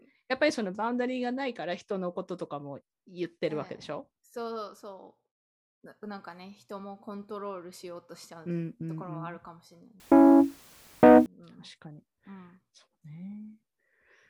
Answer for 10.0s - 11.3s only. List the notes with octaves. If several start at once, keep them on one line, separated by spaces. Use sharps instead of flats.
C#4 E4
B3 D#4